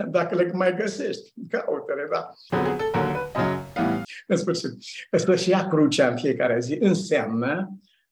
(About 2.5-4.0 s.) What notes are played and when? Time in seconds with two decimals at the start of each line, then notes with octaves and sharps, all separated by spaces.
2.52 F2 D3 F#3 B3 G#4
2.65 G#4
2.79 A4
2.94 D#2 D3 F#3 A#4
3.15 B4
3.35 F#2 C#3 F#3 D#5
3.76 A2 E3 G3 B3 F5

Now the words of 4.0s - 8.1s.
În sfârșit, să și ia crucea în fiecare zi înseamnă uh,